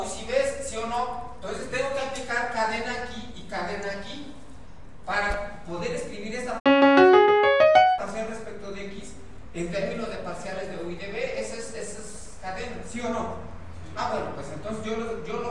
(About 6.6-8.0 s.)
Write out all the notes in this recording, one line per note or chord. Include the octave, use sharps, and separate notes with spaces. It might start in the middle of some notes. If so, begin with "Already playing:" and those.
C#4
C#4
F#4
G#4
G#4
C#5
D#5
F#5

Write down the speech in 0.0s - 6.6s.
u si ves, sí o no. Entonces tengo que aplicar cadena aquí y cadena aquí para poder escribir esta